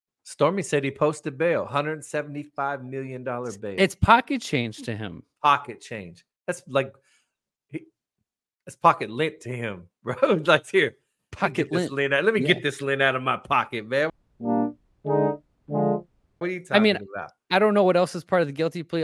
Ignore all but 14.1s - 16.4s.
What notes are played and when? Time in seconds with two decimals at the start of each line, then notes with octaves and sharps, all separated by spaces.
14.41 A#2 G3 A#3 D4
15.06 D3 G#3 D#4
15.70 D3 F3 G#3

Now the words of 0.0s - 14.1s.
Stormy said he posted bail, 175 million dollar bail. it's pocket change to him. pocket change. That's like he, that's pocket lint to him, bro. like here, Pocket lint. lint out. Let me Yeah. get this lint out of my pocket, man.